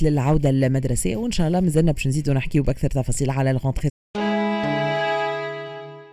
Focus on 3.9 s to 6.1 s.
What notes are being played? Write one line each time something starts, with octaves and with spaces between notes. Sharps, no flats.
G#3 E4 G#4
D3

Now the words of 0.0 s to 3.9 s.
للعودة المدرسية. وإن شاء الله مازلنا باش نزيدوا نحكيو بأكثر تفاصيل على ال rentrée